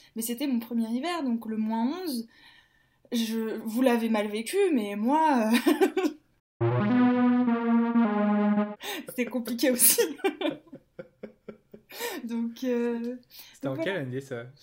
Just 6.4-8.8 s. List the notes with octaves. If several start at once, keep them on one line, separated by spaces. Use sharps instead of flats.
A#2
B2
G#3
B3
A#3
A#3
G#3
G#3